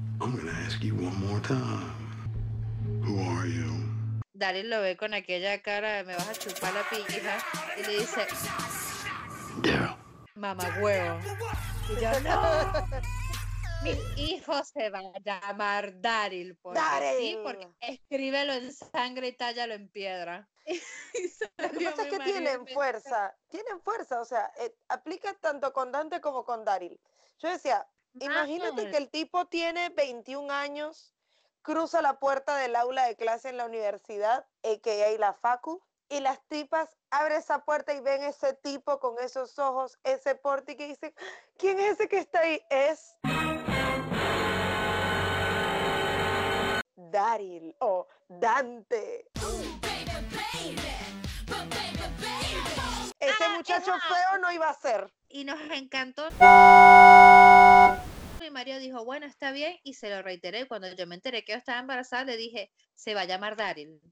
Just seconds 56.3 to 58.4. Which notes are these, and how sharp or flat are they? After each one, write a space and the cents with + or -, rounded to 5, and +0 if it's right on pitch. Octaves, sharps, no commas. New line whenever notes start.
G3 +0 F#5 -25